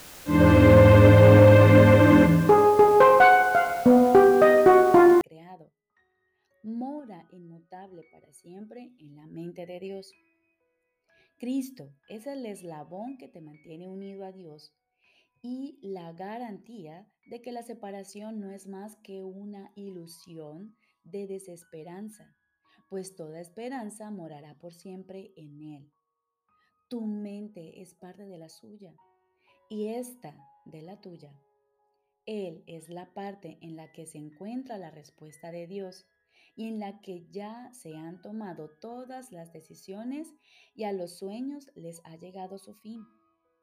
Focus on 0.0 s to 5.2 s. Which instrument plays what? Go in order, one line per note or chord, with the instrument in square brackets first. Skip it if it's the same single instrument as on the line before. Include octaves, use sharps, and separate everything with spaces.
[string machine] E2 G#2 D4 C5
[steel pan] G#4
G#4
C5
F#5
F5
B3
G4
D#5
F#4
F4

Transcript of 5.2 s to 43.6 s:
creado. Mora inmutable para siempre en la mente de Dios. Cristo es el eslabón que te mantiene unido a Dios y la garantía de que la separación no es más que una ilusión de desesperanza pues toda esperanza morará por siempre en Él. Tu mente es parte de la suya y esta de la tuya. Él es la parte en la que se encuentra la respuesta de Dios y en la que ya se han tomado todas las decisiones y a los sueños les ha llegado su fin.